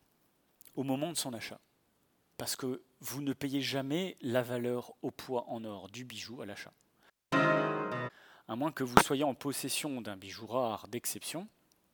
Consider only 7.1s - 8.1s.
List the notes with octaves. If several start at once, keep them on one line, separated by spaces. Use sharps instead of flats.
D#3 F#3 G#3 C#4 E4 C5
B2